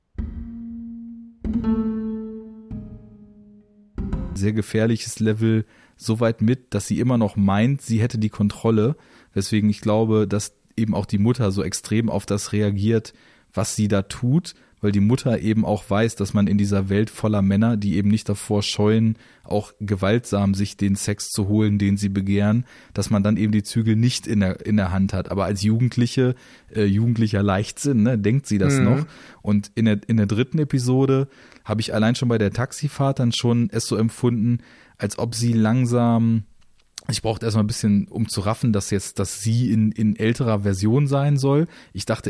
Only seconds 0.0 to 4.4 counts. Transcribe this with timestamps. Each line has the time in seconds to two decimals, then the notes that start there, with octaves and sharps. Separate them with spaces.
0.18 A#3
1.45 A3
1.53 A#3
1.64 A3
2.71 G#3
3.98 G3
4.13 F3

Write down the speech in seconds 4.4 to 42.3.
sehr gefährliches Level so weit mit, dass sie immer noch meint, sie hätte die Kontrolle. Weswegen ich glaube, dass eben auch die Mutter so extrem auf das reagiert, was sie da tut weil die Mutter eben auch weiß, dass man in dieser Welt voller Männer, die eben nicht davor scheuen, auch gewaltsam sich den Sex zu holen, den sie begehren, dass man dann eben die Zügel nicht in der, in der Hand hat. Aber als Jugendliche, äh, jugendlicher Leichtsinn, ne, denkt sie das mhm. noch. Und in der, in der dritten Episode habe ich allein schon bei der Taxifahrt dann schon es so empfunden, als ob sie langsam ich brauchte erstmal ein bisschen, um zu raffen, dass jetzt, dass sie in, in älterer Version sein soll. Ich dachte